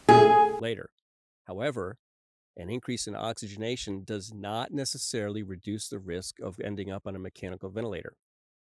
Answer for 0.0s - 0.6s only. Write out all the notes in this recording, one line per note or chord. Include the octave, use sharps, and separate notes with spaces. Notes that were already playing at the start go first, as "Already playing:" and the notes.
G#4